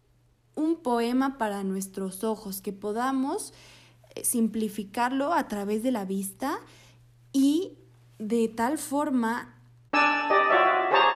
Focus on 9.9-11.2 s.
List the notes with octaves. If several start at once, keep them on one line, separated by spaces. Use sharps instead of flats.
D4 D5 G#5 E6
G4 D5 D#5
F4 F#4 C#5 D5 E5
G4 G#4 C5 C#5 A5 A#5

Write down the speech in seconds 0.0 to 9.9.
un poema para nuestros ojos, que podamos simplificarlo a través de la vista y de tal forma